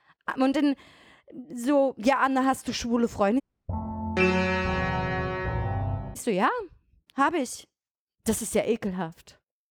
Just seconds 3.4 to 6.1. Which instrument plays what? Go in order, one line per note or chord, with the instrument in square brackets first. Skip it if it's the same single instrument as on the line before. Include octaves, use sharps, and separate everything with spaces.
[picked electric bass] F2 A3
[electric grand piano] F#3 D7 E7
[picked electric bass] D#1 E2 C3
A#1 E2 A#2
G1 G2 C3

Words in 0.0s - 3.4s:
Und dann so, ja, Anna, hast du schwule Freunde?